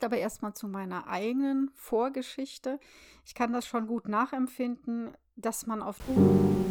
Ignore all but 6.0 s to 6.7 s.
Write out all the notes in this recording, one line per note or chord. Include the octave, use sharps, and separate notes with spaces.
C4
G2 D3 F#3 G3 A#3
F#3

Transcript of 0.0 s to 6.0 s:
aber erstmal zu meiner eigenen Vorgeschichte. Ich kann das schon gut nachempfinden, dass man auf